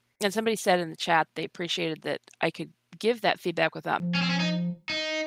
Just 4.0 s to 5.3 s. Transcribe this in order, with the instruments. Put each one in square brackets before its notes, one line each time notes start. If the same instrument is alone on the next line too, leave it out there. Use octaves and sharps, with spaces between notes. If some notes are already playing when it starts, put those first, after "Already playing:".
Already playing: [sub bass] F3
[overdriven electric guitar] C#4
C4
C#4
D#4
D#4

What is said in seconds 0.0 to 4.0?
and somebody said in the chat they appreciated that i could give that feedback without